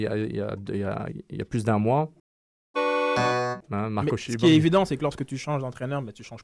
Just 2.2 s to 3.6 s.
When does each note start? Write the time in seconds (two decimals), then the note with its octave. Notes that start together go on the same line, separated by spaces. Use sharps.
2.76 D4 F#4 B4 C#6
3.17 B2